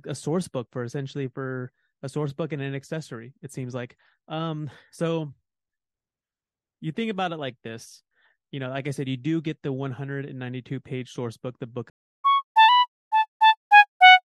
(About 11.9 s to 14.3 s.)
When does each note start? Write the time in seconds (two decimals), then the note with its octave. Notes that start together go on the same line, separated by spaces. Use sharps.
12.25 C#6
12.56 A5
12.69 B5
13.12 A5
13.41 A5
13.71 G#5
14.01 F#5